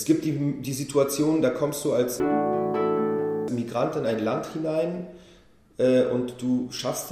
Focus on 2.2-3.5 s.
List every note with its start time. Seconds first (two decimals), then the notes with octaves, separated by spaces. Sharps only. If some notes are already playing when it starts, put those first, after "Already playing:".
Already playing: E3 D4 E4 F#4 A4
2.30 A2
2.53 E3
2.74 E3 E4 A4
2.96 A2
3.18 A2